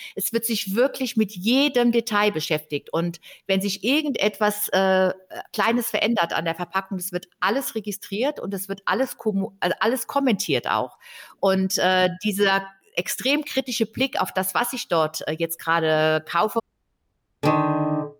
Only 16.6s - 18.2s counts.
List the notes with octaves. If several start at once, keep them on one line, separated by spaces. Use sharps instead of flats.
D3 D#3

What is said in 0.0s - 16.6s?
Es wird sich wirklich mit jedem Detail beschäftigt. Und wenn sich irgendetwas äh, Kleines verändert an der Verpackung, es wird alles registriert und es wird alles, also alles kommentiert auch. Und äh, dieser extrem kritische Blick auf das, was ich dort äh, jetzt gerade kaufe